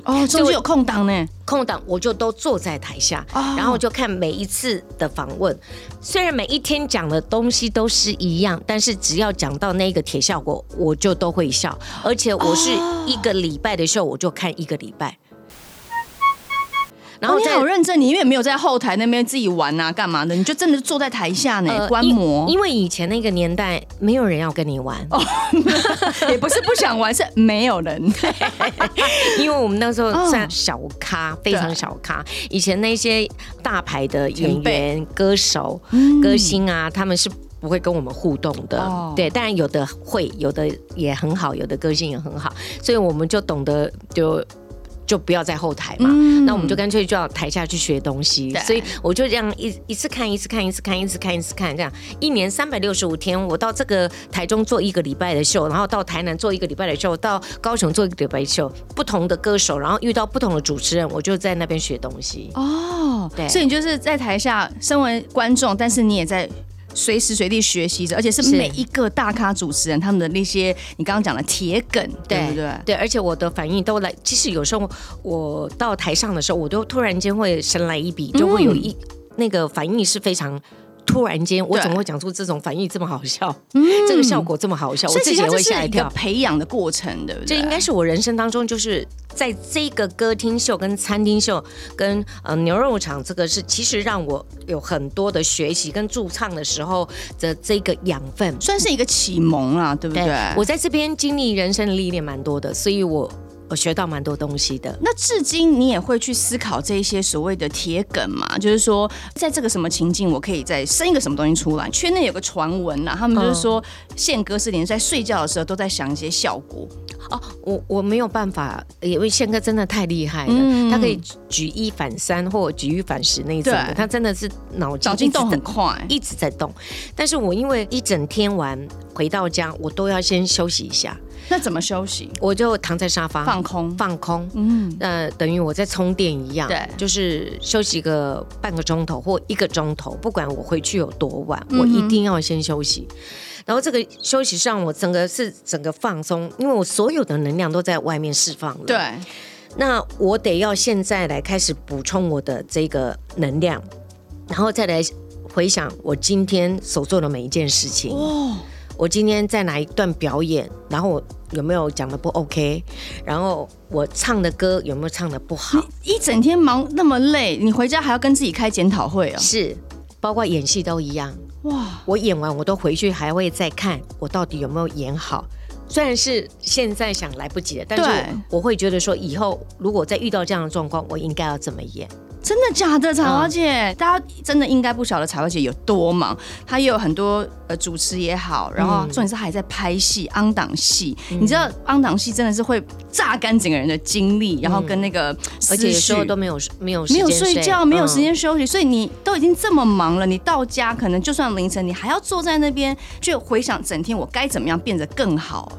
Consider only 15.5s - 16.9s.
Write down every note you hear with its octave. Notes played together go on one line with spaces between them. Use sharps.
A#5
C#6
C#6
C#6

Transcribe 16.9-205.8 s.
然后你好认真，你因为没有在后台那边自己玩啊，干嘛的？你就真的坐在台下呢，呃、观摩。因为以前那个年代，没有人要跟你玩，哦、也不是不想玩，是没有人。因为我们那时候算小咖，哦、非常小咖。以前那些大牌的演员、歌手、嗯、歌星啊，他们是不会跟我们互动的。哦、对，当然有的会，有的也很好，有的歌星也很好，所以我们就懂得就。就不要在后台嘛，嗯、那我们就干脆就要台下去学东西。所以我就这样一一次看一次看一次看一次看一次看，这样一年三百六十五天，我到这个台中做一个礼拜的秀，然后到台南做一个礼拜的秀，到高雄做一个礼拜的秀，不同的歌手，然后遇到不同的主持人，我就在那边学东西。哦，对，所以你就是在台下身为观众，但是你也在。随时随地学习着，而且是每一个大咖主持人他们的那些你刚刚讲的铁梗，对，不对？对，而且我的反应都来，其实有时候我到台上的时候，我都突然间会神来一笔，就会有一、嗯、那个反应是非常。突然间，我怎么会讲出这种反应这么好笑？嗯，这个效果这么好笑，我自己也会吓一跳。培养的过程，对不对？这应该是我人生当中，就是在这个歌厅秀、跟餐厅秀、跟呃牛肉场，这个是其实让我有很多的学习跟驻唱的时候的这个养分，算是一个启蒙啊，对不对？对，我在这边经历人生的历练蛮多的，所以我。我学到蛮多东西的。那至今你也会去思考这些所谓的铁梗嘛？就是说，在这个什么情境，我可以再生一个什么东西出来？圈内有个传闻呐，他们就是说，宪哥是连在睡觉的时候都在想一些效果。哦，我我没有办法，因为宪哥真的太厉害了，嗯、他可以举一反三或举一反十那种的，他真的是脑筋脑筋动很快，一直在动。但是我因为一整天玩回到家，我都要先休息一下。那怎么休息？我就躺在沙发放空，放空。嗯，那等于我在充电一样。对，就是休息个半个钟头或一个钟头，不管我回去有多晚，嗯、我一定要先休息。然后这个休息上，我整个是整个放松，因为我所有的能量都在外面释放了。对，那我得要现在来开始补充我的这个能量，然后再来回想我今天所做的每一件事情。哦。我今天在哪一段表演，然后我有没有讲的不 OK？然后我唱的歌有没有唱的不好？一整天忙那么累，你回家还要跟自己开检讨会啊？是，包括演戏都一样。哇！我演完我都回去还会再看我到底有没有演好。虽然是现在想来不及了，但是我会觉得说以后如果再遇到这样的状况，我应该要怎么演？真的假的，曹小姐？嗯、大家真的应该不晓得曹小姐有多忙，她也有很多呃主持也好，然后重点是还在拍戏，on 档戏。嗯、你知道 on 档戏真的是会榨干整个人的精力，嗯、然后跟那个 而且有时候都没有没有没有睡觉，没有时间休息，嗯、所以你都已经这么忙了，你到家可能就算凌晨，你还要坐在那边就回想整天我该怎么样变得更好。